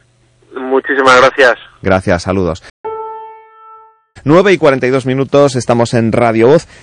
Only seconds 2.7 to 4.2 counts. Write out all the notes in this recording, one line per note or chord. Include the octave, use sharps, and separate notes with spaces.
A4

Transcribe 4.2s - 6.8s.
9 y 42 minutos, estamos en Radio Voz